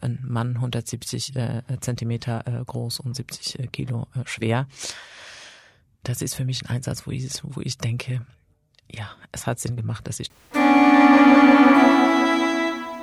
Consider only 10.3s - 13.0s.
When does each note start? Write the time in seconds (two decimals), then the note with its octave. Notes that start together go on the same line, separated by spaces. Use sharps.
10.54 B3 C#4 D4
11.74 E4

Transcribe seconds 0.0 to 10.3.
einem Mann 170 äh, Zentimeter äh, groß und 70 äh, Kilo äh, schwer. Das ist für mich ein Einsatz, wo ich, wo ich denke, ja, es hat Sinn gemacht, dass ich